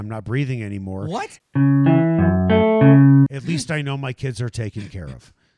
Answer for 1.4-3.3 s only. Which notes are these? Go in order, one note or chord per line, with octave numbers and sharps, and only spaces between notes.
C#3
E3
F#2
A3
C#3